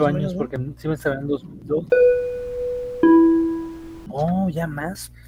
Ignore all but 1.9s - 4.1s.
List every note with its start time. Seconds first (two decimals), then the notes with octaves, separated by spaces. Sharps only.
1.92 B4
3.03 E4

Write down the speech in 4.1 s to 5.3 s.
Oh, ya más.